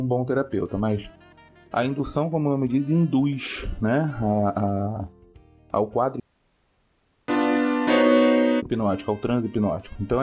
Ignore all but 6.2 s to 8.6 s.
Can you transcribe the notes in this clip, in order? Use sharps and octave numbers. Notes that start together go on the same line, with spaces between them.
B3 D4 F4
B3 D#4 F#4 C5 C#5